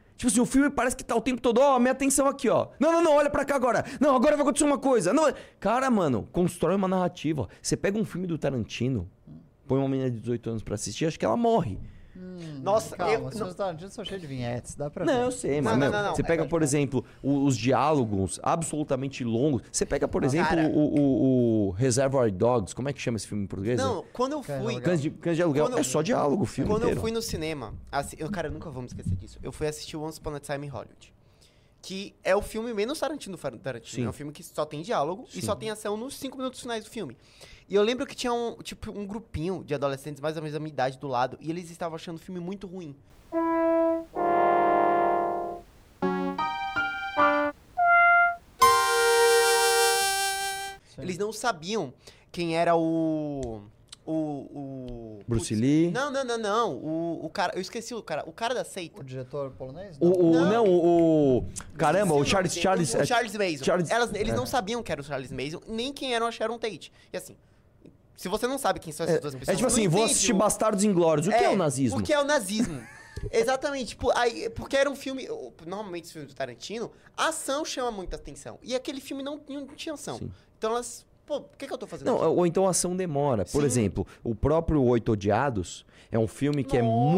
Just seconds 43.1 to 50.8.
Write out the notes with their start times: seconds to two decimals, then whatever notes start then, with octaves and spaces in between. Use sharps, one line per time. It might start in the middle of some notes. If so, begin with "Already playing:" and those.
43.33 E4
44.16 G#2 D#3 G3 F4
46.02 F#3 C#4
46.38 G5 A#5 D#6
46.76 F6
47.17 D4 B5 D6 F6
47.78 F5
48.62 G4 A#4 C6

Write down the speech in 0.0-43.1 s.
Tipo assim, o filme parece que tá o tempo todo, ó, minha atenção aqui, ó. Não, não, não, olha pra cá agora. Não, agora vai acontecer uma coisa. Não, cara, mano, constrói uma narrativa. Você pega um filme do Tarantino, põe uma menina de 18 anos pra assistir, acho que ela morre. Nossa, Calma, eu, não, seus Tarantinos são cheios de vinhetes, dá pra Não, ver. eu sei, Não, mas não, não, não. você pega, É, por exemplo, os diálogos absolutamente longos. Você pega, por exemplo, o, o- o Reservoir Dogs. Como é que chama esse filme em português? não, quando eu fui. Cães de, Cães de Aluguel. Quando- é só diálogo o filme Quando inteiro. eu fui no cinema, assim, eu, cara, eu nunca vou me esquecer disso. Eu fui assistir Once Upon a Time em Hollywood. Que é o filme menos Tarantino do Tarantino. Sim. É um filme que só tem diálogo Sim. e só tem ação nos cinco minutos finais do filme. E eu lembro que tinha um, tipo, um grupinho de adolescentes mais ou menos da minha idade do lado e eles estavam achando o filme muito ruim.